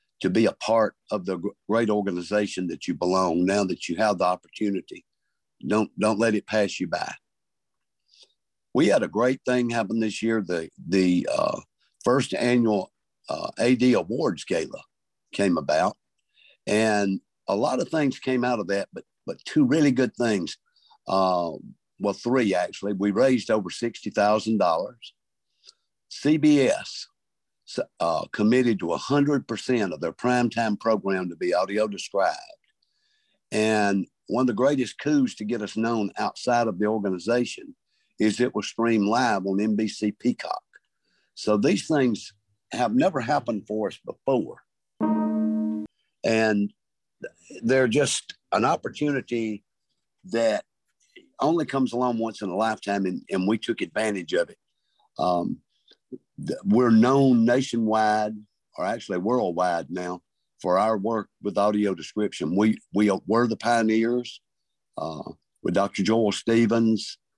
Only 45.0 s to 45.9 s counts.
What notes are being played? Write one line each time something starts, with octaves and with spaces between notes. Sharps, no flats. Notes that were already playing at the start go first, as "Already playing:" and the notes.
A3 D#4